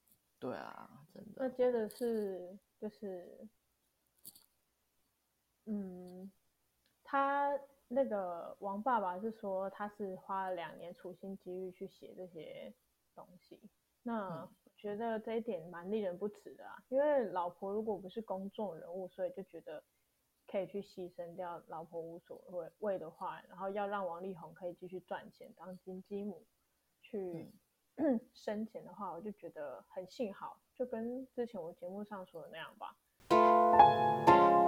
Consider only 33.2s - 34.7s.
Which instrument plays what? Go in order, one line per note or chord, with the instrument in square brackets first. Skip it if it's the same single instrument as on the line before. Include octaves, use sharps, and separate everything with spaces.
[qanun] A3 F4 B4
[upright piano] A5
G#5
[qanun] F3 G#3 C#4 F4 [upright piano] A5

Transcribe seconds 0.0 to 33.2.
对啊，真的。那接着是就是。嗯，他那个王爸爸是说他是花了两年处心积虑去写这些东西，那我觉得这一点蛮令人不齿的啊。因为老婆如果不是公众人物，所以就觉得可以去牺牲掉老婆无所谓的话，然后要让王力宏可以继续赚钱当金鸡母去生前的话，我就觉得很幸好，就跟之前我节目上说的那样吧。